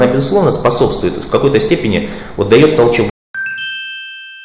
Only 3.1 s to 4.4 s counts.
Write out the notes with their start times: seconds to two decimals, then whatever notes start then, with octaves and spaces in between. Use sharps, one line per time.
3.35 G6
3.46 E7
3.58 G7